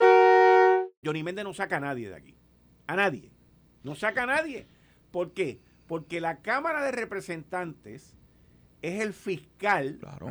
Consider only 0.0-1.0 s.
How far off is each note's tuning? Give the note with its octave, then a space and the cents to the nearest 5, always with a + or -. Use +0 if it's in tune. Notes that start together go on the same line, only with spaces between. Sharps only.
F#4 +20 A#4 +0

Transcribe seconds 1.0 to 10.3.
Johnny Méndez no saca a nadie de aquí. A nadie. No saca a nadie. ¿Por qué? Porque la Cámara de Representantes es el fiscal